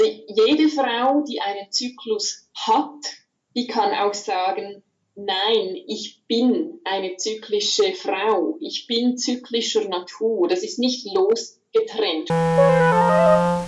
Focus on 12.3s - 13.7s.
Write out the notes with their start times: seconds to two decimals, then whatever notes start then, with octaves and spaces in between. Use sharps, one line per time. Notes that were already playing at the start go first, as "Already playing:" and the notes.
Already playing: E3
12.58 C#5
12.69 C5
12.80 B4
12.92 F3 A4
13.01 A#4
13.09 D#5
13.19 E5
13.26 D#5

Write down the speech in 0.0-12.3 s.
jede Frau, die einenZyklus hat, die kann auch sagen, nein, ich bin eine zyklische Frau, ich bin zyklischer Natur, das ist nicht losgetrennt